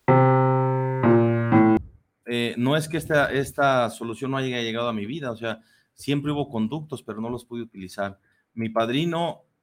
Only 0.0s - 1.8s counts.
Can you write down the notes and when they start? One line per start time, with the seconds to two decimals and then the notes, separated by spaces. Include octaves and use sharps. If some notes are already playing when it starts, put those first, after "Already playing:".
0.08 C3
1.03 A#2
1.52 A2